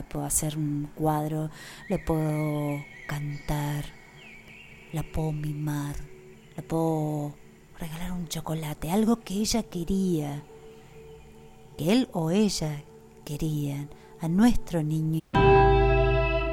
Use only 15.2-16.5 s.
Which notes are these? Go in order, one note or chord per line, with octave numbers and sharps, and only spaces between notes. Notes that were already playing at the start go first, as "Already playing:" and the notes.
G#1 C3 E4 G4 G5 B5